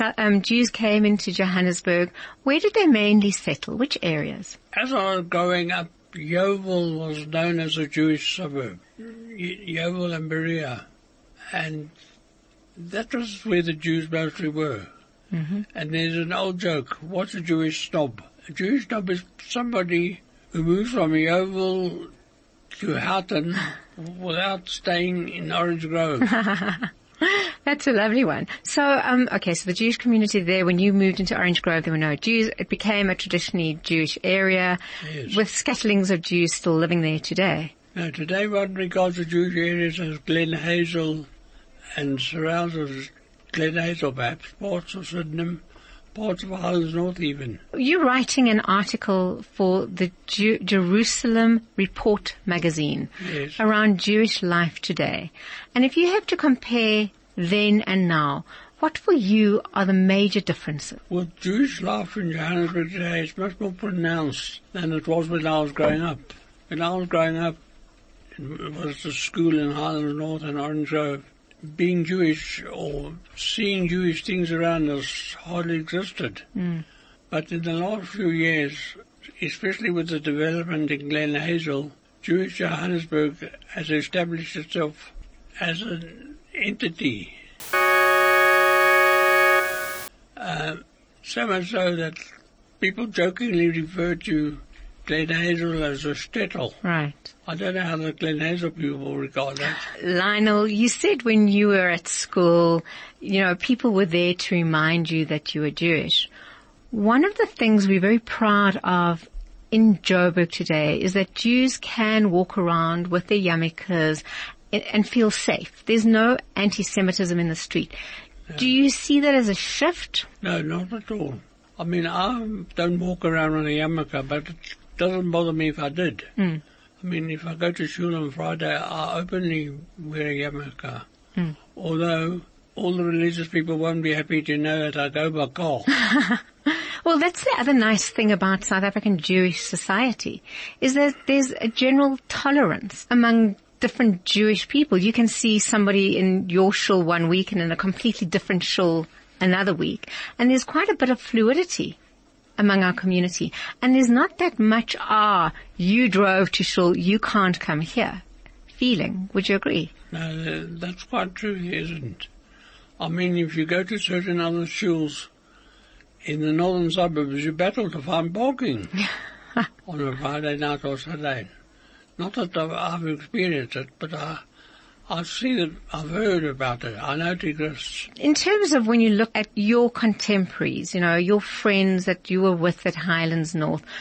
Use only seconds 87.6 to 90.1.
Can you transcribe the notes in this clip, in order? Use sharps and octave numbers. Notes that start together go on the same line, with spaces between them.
F#4 C#5 D#5 G#5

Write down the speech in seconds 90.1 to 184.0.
Uh, so much so that people jokingly refer to Glen Hazel as a shtetl. Right. I don't know how the Glen Hazel people regard that. Lionel, you said when you were at school, you know, people were there to remind you that you were Jewish. One of the things we're very proud of in Joburg today is that Jews can walk around with their yarmulkes and- and feel safe. There's no anti-Semitism in the street. Do you see that as a shift? No, not at all. I mean, I don't walk around on a yarmulke, but it doesn't bother me if I did. Mm. I mean, if I go to shul on Friday, I openly wear a yarmulke. Mm. Although all the religious people won't be happy to know that I go by car. Well, that's the other nice thing about South African Jewish society, is that there's a general tolerance among different Jewish people. You can see somebody in your shul one week and in a completely different shul another week. And there's quite a bit of fluidity among our community. And there's not that much, ah, you drove to shul, you can't come here feeling. Would you agree? No, that's quite true, isn't it? I mean, if you go to certain other shuls in the northern suburbs, you battle to find parking on a Friday night or Saturday. Not that I've, I've experienced it, but I, I've seen it, I've heard about it. I know it exists. In terms of when you look at your contemporaries, you know, your friends that you were with at Highlands North,